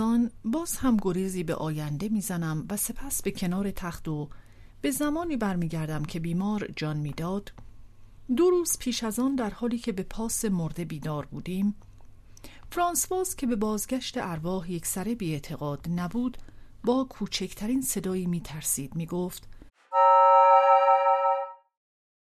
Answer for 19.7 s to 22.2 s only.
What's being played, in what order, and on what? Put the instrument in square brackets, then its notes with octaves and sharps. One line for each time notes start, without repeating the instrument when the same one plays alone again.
[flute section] C#5 G5 A#5 E6